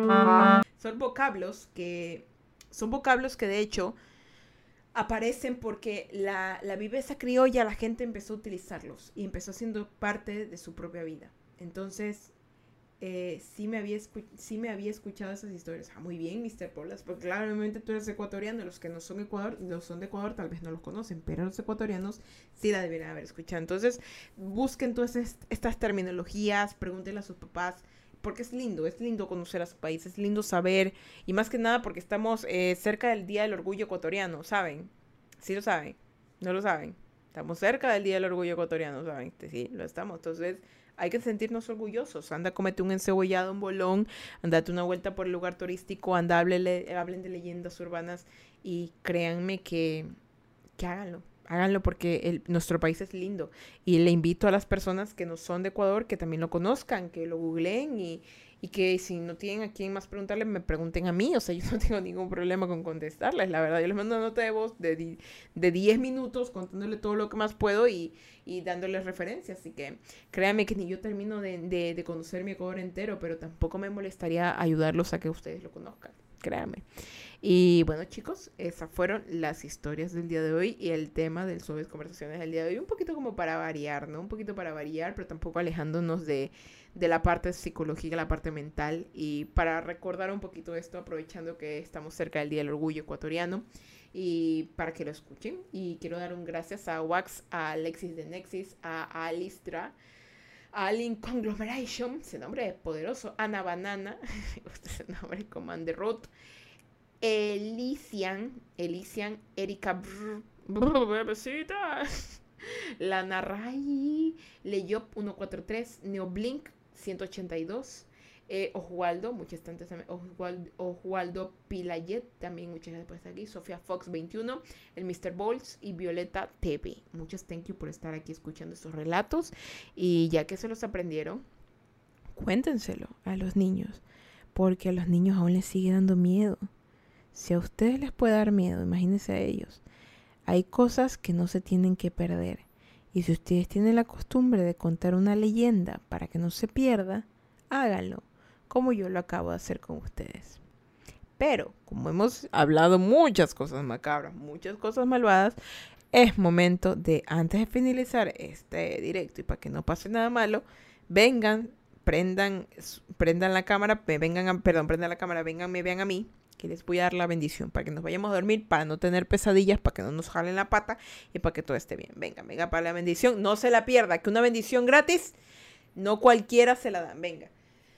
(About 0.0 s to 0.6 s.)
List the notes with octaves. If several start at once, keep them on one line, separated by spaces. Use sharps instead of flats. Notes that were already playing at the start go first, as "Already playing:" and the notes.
Already playing: A3
G3
F#3
G3